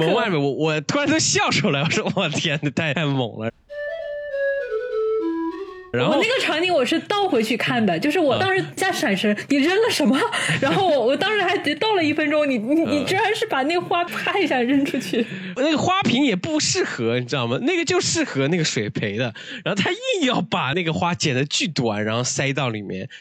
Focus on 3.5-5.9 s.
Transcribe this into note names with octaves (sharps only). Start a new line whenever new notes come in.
D5
E5
D5
C#5
B4
A4
B4
A4
E4
F#4
G4
F#4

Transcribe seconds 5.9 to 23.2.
然后我那个场景我是倒回去看的，就是我当时在闪神，你扔了什么？然后我我当时还倒了一分钟，你你你居然是把那个花啪一下扔出去，那个花瓶也不适合，你知道吗？那个就适合那个水培的，然后。他硬要把那个花剪得巨短，然后塞到里面。